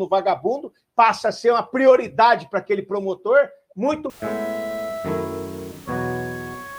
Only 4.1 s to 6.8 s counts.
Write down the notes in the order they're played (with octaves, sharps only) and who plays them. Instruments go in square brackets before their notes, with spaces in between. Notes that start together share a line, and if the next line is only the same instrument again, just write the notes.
[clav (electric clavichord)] A2 G#3 B3 [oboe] E5
[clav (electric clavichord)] F#2 D#3 A3 E4
[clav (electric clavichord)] E2 B2 F#3 B3 F#4 [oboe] C#5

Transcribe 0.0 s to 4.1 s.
no vagabundo passa a ser uma prioridade para aquele promotor, muito